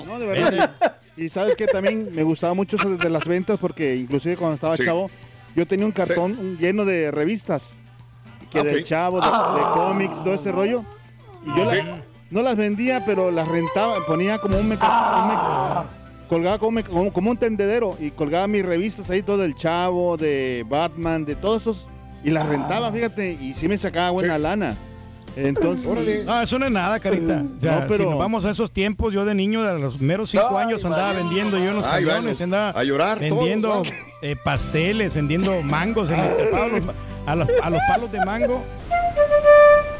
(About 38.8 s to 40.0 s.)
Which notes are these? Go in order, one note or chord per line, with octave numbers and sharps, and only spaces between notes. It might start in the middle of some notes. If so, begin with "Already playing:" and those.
F5
D5
D5
D5